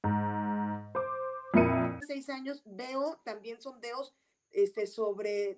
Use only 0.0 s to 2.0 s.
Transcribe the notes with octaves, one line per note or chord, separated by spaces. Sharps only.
G#2
C5 D6
F2 A#2 E4 A#4 C#7 D#7